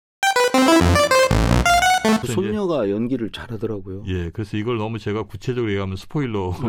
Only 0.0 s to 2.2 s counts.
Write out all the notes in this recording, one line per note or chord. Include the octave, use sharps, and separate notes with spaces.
G5
B4
C4
E4
F2
D5
C5
A1
B1
F5
F#5
A3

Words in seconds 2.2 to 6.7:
손녀가 연기를 잘하더라고요. 예, 그래서 이걸 너무 제가 구체적으로 얘기하면 스포일러가